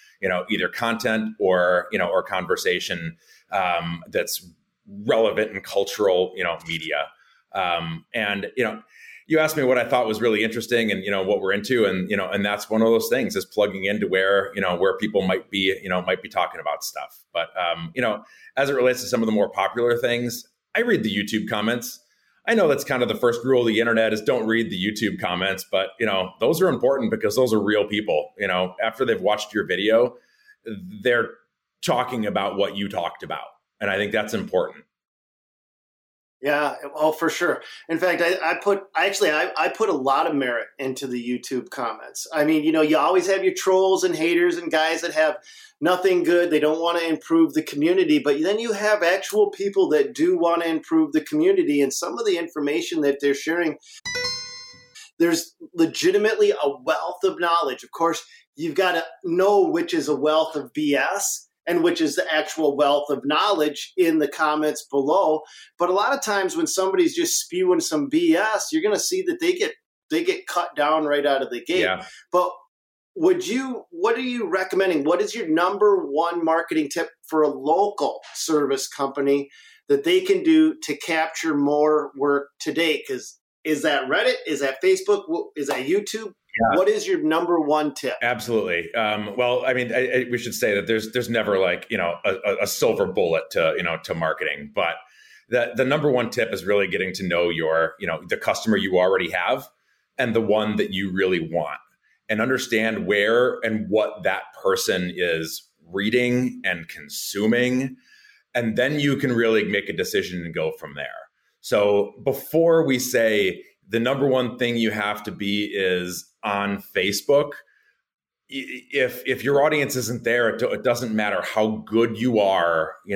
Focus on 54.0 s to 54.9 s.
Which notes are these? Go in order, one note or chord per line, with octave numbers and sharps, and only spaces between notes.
B5
B4
C6